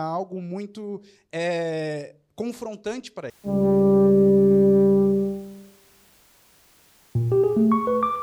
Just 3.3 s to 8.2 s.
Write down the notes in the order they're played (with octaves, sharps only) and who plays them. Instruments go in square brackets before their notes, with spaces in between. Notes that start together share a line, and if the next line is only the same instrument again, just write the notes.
[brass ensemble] C#2 G3
[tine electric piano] A#2
G4
G#4
A3
C#6
B4
D6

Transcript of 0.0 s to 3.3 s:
algo muito é, confrontante para